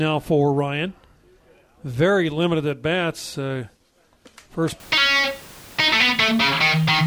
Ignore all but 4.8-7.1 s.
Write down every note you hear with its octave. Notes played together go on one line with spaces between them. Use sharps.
D#4
C#4
D#4
A3
B3
A3
C#3
D#3
D#3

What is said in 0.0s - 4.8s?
now for Ryan. Very limited at bats. Uh, First